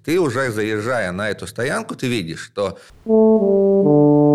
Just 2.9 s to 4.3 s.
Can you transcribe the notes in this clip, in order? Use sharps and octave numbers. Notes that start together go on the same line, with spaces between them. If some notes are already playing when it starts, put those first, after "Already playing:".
A3
G3
D3